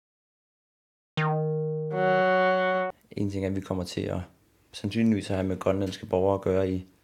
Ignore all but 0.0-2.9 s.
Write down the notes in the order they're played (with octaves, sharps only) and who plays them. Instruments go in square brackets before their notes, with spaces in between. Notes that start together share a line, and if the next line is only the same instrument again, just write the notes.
[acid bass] D#3
[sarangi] F#3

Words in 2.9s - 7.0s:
en ting er, at vi kommer til at sandsynligvis at have med grønlandske borgere at gøre i